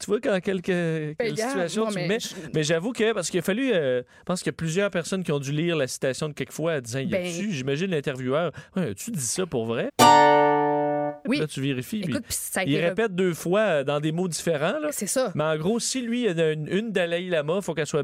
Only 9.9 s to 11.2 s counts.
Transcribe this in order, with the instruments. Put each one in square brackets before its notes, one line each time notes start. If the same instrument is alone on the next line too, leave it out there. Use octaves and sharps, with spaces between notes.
[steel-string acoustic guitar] D3 A4 D5 F#5 A#5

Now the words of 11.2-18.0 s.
Oui. Puis là, tu vérifies. Écoute, puis ça il répète deux fois euh, dans des mots différents. Là. C'est ça. Mais en gros, si lui, il y a une, une Dalai Lama, faut qu'elle soit